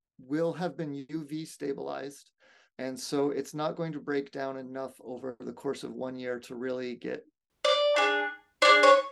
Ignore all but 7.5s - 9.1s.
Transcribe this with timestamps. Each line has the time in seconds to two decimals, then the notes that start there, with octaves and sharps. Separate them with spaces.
7.65 D5
7.96 D4 G#4
8.62 D4 D5
8.65 G#4
8.83 C#5